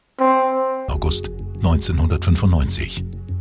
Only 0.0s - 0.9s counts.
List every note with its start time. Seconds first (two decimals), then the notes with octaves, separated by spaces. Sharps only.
0.20 C4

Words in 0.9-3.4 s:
August 1995.